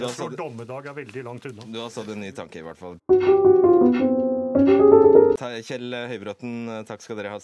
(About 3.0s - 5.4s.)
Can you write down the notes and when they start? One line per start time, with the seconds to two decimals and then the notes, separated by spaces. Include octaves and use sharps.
3.09 F#4
3.27 G4
3.45 F#4
3.64 F4
3.81 B3
4.00 C4
4.55 C#4
4.67 G4
4.79 G#4
4.92 A4
5.04 A4
5.15 A#4